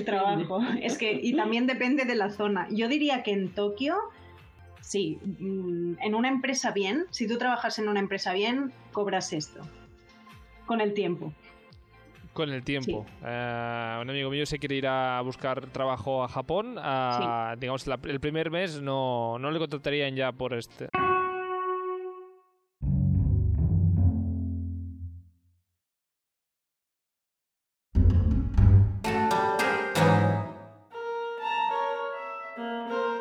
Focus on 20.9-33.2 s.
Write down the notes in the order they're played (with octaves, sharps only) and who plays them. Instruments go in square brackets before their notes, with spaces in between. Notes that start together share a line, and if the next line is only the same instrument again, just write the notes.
[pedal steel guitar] F#4
[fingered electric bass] C#2 F#2
G1 D2 B2
F#2 B2 D#3 E3
F2 A3 C4
[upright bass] G1 F2
D2
C#4
G2 G#3
[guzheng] A3 F#4 A4
G3
G4 G#4 A#4 C5
G#2 E3 F#3 B3 D#4 E4
[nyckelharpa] A#4
A5 A#5
A#4 C#5
E5
A#3
A#4 C5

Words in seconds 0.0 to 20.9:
trabajo. Es que, y también depende de la zona. Yo diría que en Tokio, sí, mm, en una empresa bien, si tú trabajas en una empresa bien, cobras esto. Con el tiempo. Con el tiempo. Eh, un amigo mío se quiere ir a buscar trabajo a Japón. ah, Digamos, la- el primer mes no, no le contratarían ya por este.